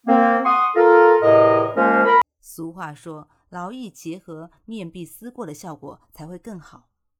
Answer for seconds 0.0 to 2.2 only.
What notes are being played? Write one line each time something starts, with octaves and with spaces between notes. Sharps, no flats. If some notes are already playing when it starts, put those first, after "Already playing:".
A#3 C4
F#5 C6 C#6 D#6
F4 A4 A#4
E2 A2 C3 A#4 D#5
F3 G#3 A#3 C#4 A#4 C5
A#4 B5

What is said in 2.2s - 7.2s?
俗话说，劳逸结合，面壁思过的效果才会更好。”